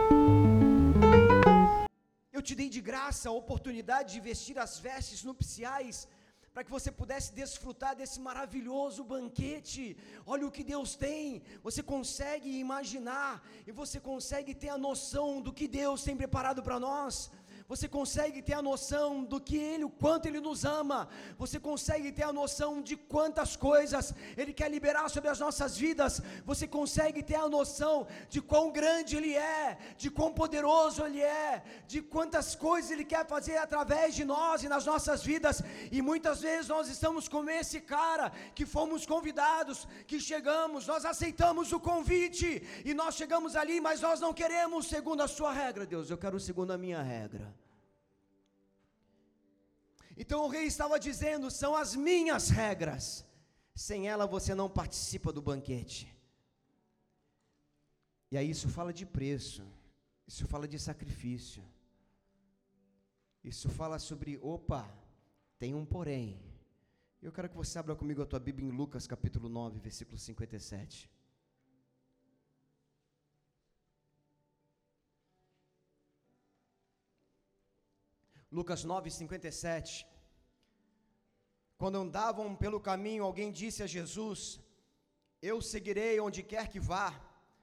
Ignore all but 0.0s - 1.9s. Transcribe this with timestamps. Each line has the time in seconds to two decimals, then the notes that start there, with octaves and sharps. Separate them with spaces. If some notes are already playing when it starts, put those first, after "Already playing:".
Already playing: A4
0.11 D4
0.28 G#2
0.44 A3
0.61 C#4
0.78 D#2
0.95 G#3
1.02 A4
1.12 G2 A#4
1.29 G2 B4
1.46 F#3 G#4